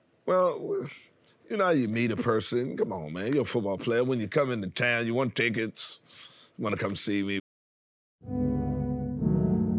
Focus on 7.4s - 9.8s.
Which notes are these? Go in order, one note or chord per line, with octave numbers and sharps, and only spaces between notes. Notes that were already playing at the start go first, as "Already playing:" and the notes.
G1 C#2 B3
C#2 G2 A#2 D#3 F#3 A3